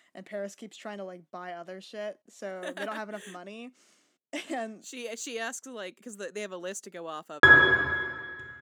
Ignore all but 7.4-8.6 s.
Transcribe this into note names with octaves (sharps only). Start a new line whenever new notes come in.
G#6